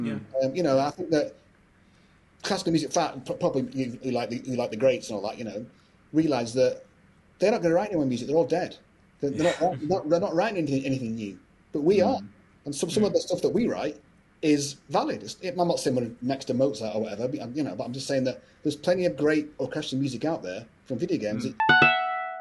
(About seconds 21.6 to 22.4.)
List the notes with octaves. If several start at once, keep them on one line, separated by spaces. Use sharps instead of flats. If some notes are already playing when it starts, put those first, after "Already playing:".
Already playing: A5
F#5
E5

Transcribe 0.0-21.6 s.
Yeah. um, you know, I think that classical music, fa- probably you, who like the, who like the greats and all that, you know, realize that they're not going to write any more music. They're all dead. They're, they're, not, they're, not, they're not writing anything, anything new, but we are. And some some of the stuff that we write is valid. It's, I'm not saying we're next to Mozart or whatever, but, you know, but I'm just saying that there's plenty of great orchestral music out there from video games it